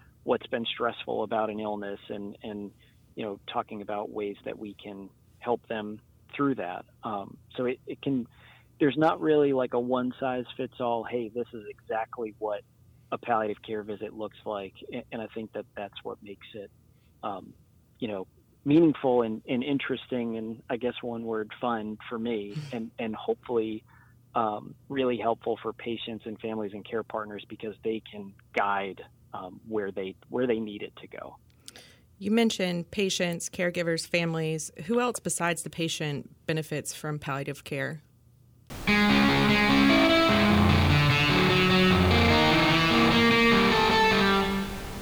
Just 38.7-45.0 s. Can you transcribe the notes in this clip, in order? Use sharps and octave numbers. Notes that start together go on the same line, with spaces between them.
G#3
C#4
G#3
G#3
C#4
E4
E4
G#3
F2
D3
D3
D3
F#3
F#3
F#3
F2
A#3
D#4
E3
E3
A#3
A#3
A#3
G3
A4
A4
G3